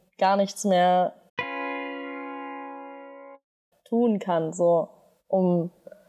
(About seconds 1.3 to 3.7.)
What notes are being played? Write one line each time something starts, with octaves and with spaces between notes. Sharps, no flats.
C#4 F4 B4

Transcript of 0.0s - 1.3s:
gar nichts mehr